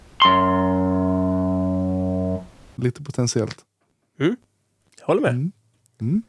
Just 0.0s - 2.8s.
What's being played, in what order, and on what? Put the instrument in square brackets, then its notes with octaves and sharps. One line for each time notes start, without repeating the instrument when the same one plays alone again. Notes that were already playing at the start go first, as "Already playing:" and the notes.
[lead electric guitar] F#2 C6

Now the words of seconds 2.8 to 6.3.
lite potentiellt. jag håller med. Mm. Mm,